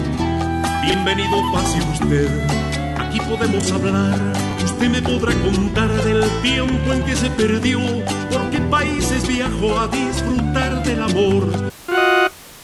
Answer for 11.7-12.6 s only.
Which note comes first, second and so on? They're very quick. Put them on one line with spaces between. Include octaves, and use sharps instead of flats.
F4 F#4 F#5 D#5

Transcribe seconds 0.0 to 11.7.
Bienvenido, pase usted, aquí podemos hablar. Usted me podrá contar del tiempo en que se perdió, por qué países viajó a disfrutar del amor,